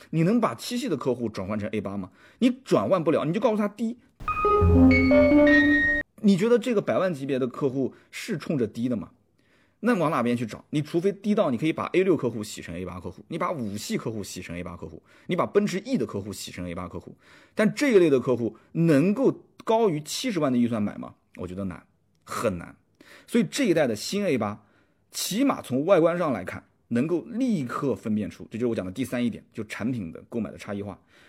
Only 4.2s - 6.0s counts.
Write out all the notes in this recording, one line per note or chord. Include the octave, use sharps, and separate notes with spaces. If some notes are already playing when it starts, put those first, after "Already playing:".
D#6
G#4
F2
C4
C#7
D5
D4
A#6